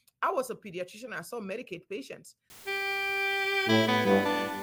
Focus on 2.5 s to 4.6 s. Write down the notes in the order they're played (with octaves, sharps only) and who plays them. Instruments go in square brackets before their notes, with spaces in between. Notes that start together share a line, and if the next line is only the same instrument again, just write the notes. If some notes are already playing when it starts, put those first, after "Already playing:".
[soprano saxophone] G4
[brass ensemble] A2 [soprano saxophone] E4
[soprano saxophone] B3
[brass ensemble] G2 [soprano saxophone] B3
[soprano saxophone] D4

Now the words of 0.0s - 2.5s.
I was a pediatrician, I saw Medicaid patients.